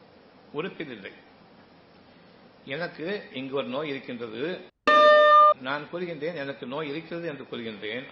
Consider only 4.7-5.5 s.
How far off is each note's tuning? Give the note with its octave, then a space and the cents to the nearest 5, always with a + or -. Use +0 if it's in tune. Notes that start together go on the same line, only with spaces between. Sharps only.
D5 +40